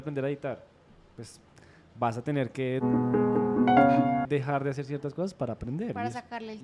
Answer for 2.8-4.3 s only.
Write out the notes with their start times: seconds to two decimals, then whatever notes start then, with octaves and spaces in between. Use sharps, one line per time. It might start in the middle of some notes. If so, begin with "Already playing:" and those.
Already playing: B2 G#3
2.94 B2
3.14 G#3
3.35 G#3
3.56 B2
3.67 F#5
3.77 C#3 C#5 F5
3.98 C#3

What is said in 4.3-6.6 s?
dejar de hacer ciertas cosas para aprender. Para y sacarle el y